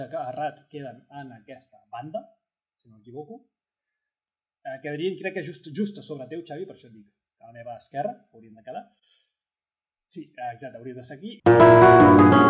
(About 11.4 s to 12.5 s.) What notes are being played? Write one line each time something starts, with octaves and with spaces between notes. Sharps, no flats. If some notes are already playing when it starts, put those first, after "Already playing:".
A#2
E4
F#4
G2
G#4
C#4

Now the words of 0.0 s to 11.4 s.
errat, queden en aquesta banda, si no m'equivoco. Eh, quedarien, crec que just, just a sobre teu, Xavi, per això et dic a la meva esquerra haurien de quedar. Sí, exacte, hauria de ser aquí.